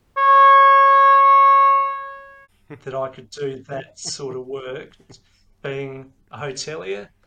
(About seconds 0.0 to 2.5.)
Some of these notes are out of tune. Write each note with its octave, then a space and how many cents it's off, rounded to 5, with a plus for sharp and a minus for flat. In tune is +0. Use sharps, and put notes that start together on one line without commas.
C#5 -15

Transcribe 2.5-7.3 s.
that I could do that sort of work. Being a hotelier